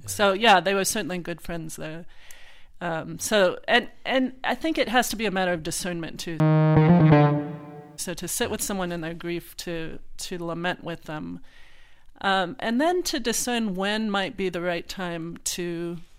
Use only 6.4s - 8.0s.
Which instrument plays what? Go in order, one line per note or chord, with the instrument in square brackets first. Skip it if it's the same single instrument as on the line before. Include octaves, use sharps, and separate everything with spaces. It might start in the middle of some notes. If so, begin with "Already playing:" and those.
Already playing: [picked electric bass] D#3
D#3
F3
D#3
D3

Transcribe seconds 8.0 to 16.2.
So to sit with someone in their grief, to to lament with them, um, and then to discern when might be the right time to